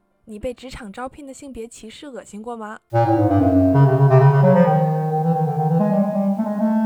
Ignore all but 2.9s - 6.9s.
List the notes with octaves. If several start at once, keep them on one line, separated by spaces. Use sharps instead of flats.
A#2
A2
G#2
G2
F#2
C#3
C3
C#3
C3
C#3
C#3
F#3
F3
D#3
D#3
E3
D#3
D3
D#3
E3
G#3
G3
G#3
G3
A3
G#3
A3